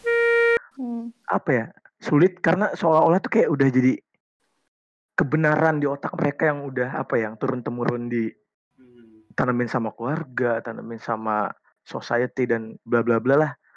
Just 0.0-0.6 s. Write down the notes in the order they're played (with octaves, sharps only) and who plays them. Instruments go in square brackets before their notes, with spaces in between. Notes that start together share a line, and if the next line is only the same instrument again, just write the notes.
[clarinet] A#4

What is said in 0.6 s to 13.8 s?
Hmm. apa ya sulit karena seolah-olah tuh kayak udah jadi kebenaran di otak mereka yang udah apa yang turun temurun di Hmm. tanemin sama keluarga, tanemin sama society dan bla bla bla lah.